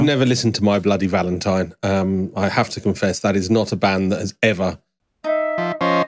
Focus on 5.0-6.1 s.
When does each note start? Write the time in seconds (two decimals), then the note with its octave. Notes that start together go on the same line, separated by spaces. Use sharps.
5.24 D#4 E5
5.58 F3
5.81 F3 C#4 C5 D#5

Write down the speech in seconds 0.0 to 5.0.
never listened to My Bloody Valentine. Um, I have to confess that is not a band that has ever